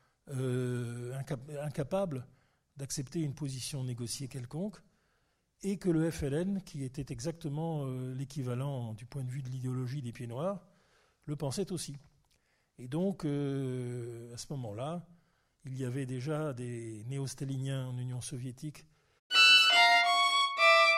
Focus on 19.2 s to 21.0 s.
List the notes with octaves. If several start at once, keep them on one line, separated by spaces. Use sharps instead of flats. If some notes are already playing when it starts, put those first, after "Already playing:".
E6 F#6
F5 A#5
C#6
E5 D6